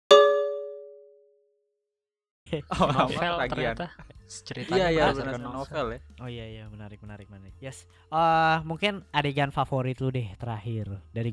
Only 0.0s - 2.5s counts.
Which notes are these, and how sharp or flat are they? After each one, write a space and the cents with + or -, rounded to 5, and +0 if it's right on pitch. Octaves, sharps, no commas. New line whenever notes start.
G#4 +0 D5 -45 D6 +0